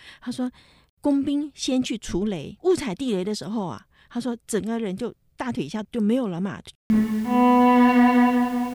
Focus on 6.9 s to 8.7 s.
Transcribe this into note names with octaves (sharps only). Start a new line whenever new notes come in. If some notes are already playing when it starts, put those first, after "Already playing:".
Already playing: A3
B3